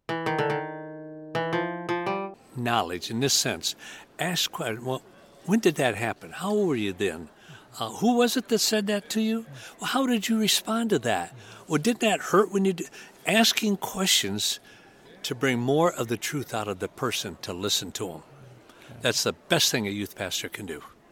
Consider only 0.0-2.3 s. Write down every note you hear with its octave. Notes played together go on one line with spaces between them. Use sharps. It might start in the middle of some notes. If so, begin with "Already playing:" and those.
E3
D#3
D3
D#3
E3
F3
F3
G3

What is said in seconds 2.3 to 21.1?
knowledge in this sense. Ask questions. Well, when did that happen? How were you then? Uh, who was it that said that to you? Well, how did you respond to that? Well, didn't that hurt when you d- asking questions to bring more of the truth out of the person to listen to them? That's the best thing a youth pastor can do.